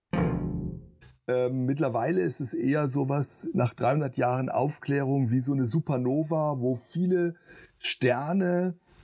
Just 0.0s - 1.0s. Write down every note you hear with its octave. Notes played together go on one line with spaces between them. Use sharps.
E1 D2 F3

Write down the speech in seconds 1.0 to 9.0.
ähm, mittlerweile ist es eher sowas nach 300 Jahren Aufklärung wie so eine Supernova, wo viele Sterne